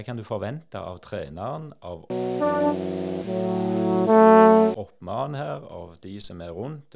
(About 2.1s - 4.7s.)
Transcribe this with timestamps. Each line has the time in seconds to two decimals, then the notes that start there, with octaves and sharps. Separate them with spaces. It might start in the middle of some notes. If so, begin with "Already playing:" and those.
Already playing: B2 F#3
2.40 F#2 E3 D4
3.25 A2 F#3
4.08 F#2 F#3 A3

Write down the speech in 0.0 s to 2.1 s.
kan du forvente av treneren, av